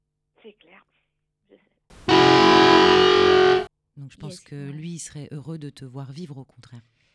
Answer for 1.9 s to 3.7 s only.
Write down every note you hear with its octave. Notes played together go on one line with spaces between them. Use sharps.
E4 F#4 G#4